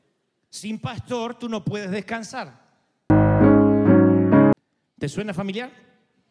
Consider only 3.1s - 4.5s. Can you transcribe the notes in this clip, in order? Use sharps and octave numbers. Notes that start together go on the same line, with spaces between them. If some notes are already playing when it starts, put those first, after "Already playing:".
Already playing: G#1 G#2 D#3
G#2 G#3 C#4
G#2 F#3 C#4
C#3 G#3 D#4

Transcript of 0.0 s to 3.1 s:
Sin pastor tú no puedes descansar.